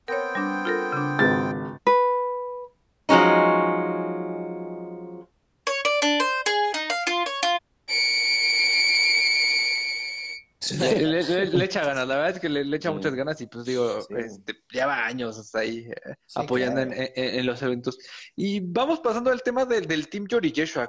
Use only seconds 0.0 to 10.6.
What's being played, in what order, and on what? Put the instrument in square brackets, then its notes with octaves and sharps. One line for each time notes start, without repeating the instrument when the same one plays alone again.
[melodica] B3 C4 G5 [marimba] A#4 C#5
[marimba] G3 D4
F4 A4 A#4
C#3 D4
[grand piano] G#1 G#2 A6 [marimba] F4 B4
[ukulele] B4
[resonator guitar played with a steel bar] F3 F#3 G#3 C#4 D#4
[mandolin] C#5
D5
D4
C5
G#4
D#4
F5
F4
C#5
F4
[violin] C#7 D7